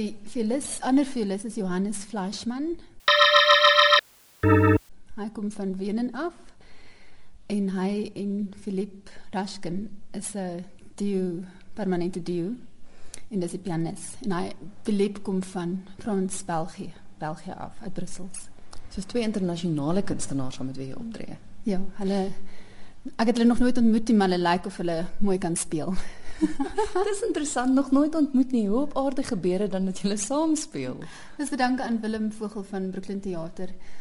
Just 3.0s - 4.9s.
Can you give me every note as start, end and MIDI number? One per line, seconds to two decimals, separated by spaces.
3.08 3.99 74
3.08 3.99 84
3.08 3.99 87
3.08 3.99 88
3.08 3.99 94
4.43 4.76 43
4.43 4.76 63
4.43 4.76 69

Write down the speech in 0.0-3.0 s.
Die Phyllis, ander Phyllis is Johannes Fleischmann.